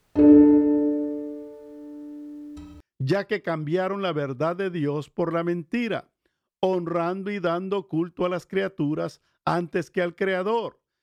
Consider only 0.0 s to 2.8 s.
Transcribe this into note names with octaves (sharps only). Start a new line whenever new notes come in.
D4 A4